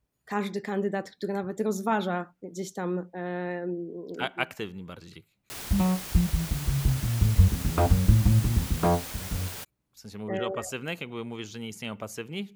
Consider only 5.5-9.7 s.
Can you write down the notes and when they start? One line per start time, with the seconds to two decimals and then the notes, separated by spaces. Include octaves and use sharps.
5.71 G3
5.79 F#3
6.15 F3
6.33 E3
6.51 D3
6.67 C#3
6.85 C3
7.03 A#2
7.21 A2
7.38 F#2
7.52 F2
7.65 E2
7.77 F2
7.90 F#2
8.08 A2
8.25 A2
8.44 A#2
8.56 F2
8.70 E2
8.83 F2
9.14 F#2
9.31 F#2